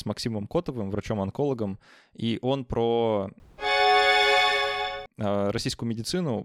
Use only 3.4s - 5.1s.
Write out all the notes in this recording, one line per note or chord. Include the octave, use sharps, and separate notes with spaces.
G#4 C#5 F#5 A6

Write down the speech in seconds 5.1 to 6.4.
э, российскую медицину,